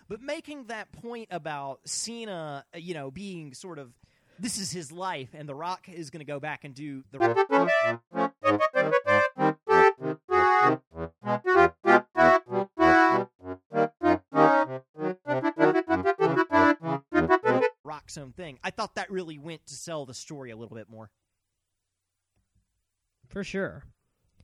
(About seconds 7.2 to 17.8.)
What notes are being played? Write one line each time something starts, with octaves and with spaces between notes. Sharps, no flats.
A#2 F4 G4
G4 A4
F3 A3 C#4 A4 B4
D5 E5
A#2
F3 A3 C#4
G#2 C#5 D#5
C#5 D#5
D#3 G3 C4 C5 D5
B4 C#5
G#2 C5 D5
D#3 G3 C4
F2 G4 A4
C3 D#3
F2 F#4 G#4
C3 D#3
E2
B2 G#3
F#4
E2 F4 G4
B2 G#3 F4 G4
E2 E4 F#4
B2 G3
E2 E4 F#4
B2 G3
F#2
D#3 G3 A#3
F#2 D#4 F4
D#3 G3 A#3 C#4 D#4
C3
D#3 F#3
C3 D4
D4 E4
D#3 F#3 D4 E4
E4 F#4
F#2 E4 F#4
F4 G4
C#3 E3 G4 A4
E4 F#4
F#2 D4 E4
C#3 E3
E2 D#4 F4
E4 F#4
B2 G#3 C4 A4 B4
A4 B4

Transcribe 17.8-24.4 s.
Rock's own thing. I thought that really went to sell the story a little bit more. For sure.